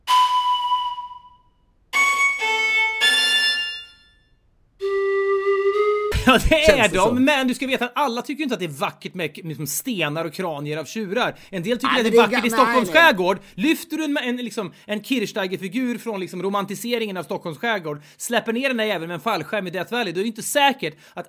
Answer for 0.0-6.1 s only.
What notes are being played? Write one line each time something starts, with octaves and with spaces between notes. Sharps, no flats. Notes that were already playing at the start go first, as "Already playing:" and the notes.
B5
C#6
A4
F6 A6
G4
G#4